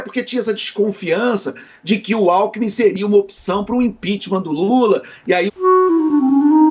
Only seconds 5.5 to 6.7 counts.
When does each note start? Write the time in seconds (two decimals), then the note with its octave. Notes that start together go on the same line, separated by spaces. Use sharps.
5.59 F#4
5.90 E4
6.00 D#4
6.10 D4
6.21 C4
6.31 C#4
6.41 D4
6.51 D#4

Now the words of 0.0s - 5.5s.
porque tinha essa desconfiança de que o Alckmin seria uma opção para um impeachment do Lula, e aí